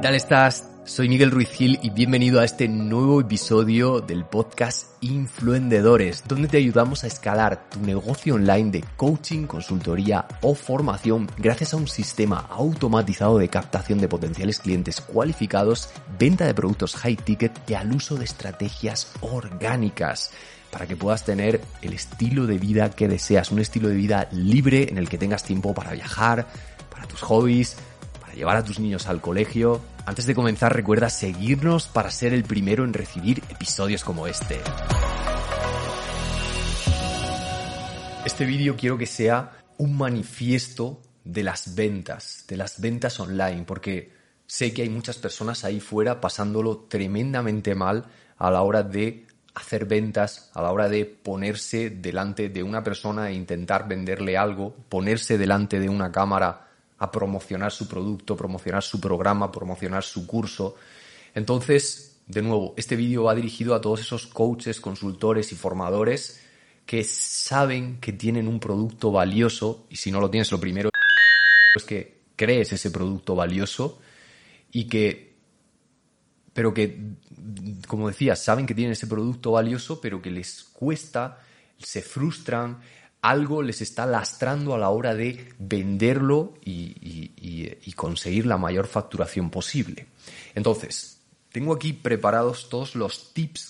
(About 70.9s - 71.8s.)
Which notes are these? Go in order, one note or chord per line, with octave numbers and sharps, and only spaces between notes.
G#6
G6
F#7
A#6